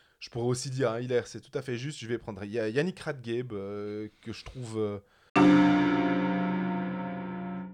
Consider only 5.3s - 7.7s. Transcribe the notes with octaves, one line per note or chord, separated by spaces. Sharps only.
C#2 F#2 C3 D4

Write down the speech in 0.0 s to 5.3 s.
je pourrais aussi dire, hein, Hilaire, c'est tout à fait juste. Je vais prendre Yannick Radgeb, que je trouve